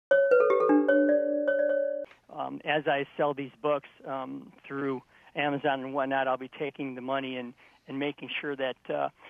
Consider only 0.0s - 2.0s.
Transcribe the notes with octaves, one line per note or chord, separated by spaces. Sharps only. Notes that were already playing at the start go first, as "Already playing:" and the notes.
C#5
B4
A4
G4
A4
D4
C#5
D5
C#5
D5
C#5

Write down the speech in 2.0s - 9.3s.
um, as I sell these books um, through Amazon and whatnot, I'll be taking the money and and making sure that uh,